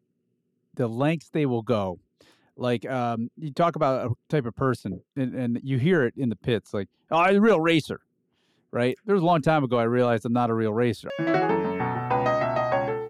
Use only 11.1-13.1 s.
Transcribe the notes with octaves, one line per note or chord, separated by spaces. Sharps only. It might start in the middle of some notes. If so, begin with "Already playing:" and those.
Already playing: C#5
E3
E4
E3 F#4
G#4
F#2 A4
F#2
B2
B2
C#2 B4
C#2 D#5
B2 E5
B2 D#5
C#2 C#5
A4